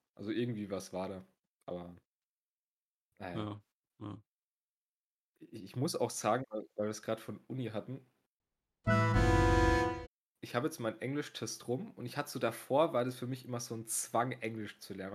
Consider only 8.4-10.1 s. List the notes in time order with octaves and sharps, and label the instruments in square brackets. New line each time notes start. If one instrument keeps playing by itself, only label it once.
[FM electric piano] A2 F#6 [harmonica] E3 B4 [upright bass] G3 [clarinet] E5
[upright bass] F#1 D2 [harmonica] F3 B3 [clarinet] E4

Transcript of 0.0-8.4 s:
Also irgendwie was war da. Aber naja. Ja, ja. Ich, muss auch sagen, weil, wir es gerade von Uni hatten,